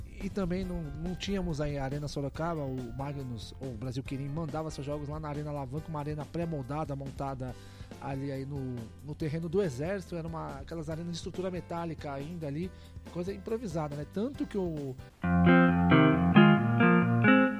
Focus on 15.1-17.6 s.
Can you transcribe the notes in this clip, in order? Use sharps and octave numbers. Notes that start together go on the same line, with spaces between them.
F2
F3 C4
F2
C3 D#3
F2
D#3 G#3 F4
A#2
F3 A#3
A#2
G#3 C4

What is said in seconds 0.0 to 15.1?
E também não, não tínhamos aí a Arena Sorocaba, o Magnus, ou o Brasil Quirim, mandava seus jogos lá na Arena Alavanca, uma arena pré-moldada, montada ali aí no, no terreno do exército, era uma aquelas arenas de estrutura metálica ainda ali, coisa improvisada, né? Tanto que o,